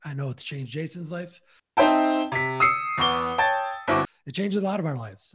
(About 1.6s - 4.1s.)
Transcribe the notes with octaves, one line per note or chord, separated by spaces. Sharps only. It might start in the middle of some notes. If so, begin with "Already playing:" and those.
C4 D#4 C5 E5 G5 A5
C3 B6
D#6 E6 C7 C#7
E2 B3 C#6 D6 G7
C#5 G5 A5 A6
G1 C4 E4 F#4 C#6 D6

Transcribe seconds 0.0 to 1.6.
I know it's changed Jason's life.